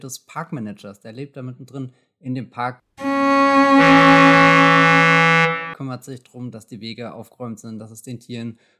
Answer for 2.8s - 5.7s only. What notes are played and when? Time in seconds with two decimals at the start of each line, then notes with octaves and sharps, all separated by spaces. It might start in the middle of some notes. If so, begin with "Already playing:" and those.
3.02 C#4
3.78 E3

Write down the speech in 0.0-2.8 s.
des Parkmanagers. Der lebt da mittendrin in dem Park,